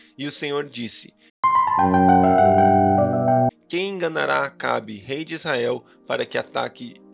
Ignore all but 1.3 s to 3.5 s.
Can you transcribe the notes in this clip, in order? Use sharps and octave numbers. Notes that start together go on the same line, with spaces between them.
C6
B5
A5
F#2 G5
G5
F#5
E5
G2 F#5
G5
B2 D5
E5
G5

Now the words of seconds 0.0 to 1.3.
E o Senhor disse: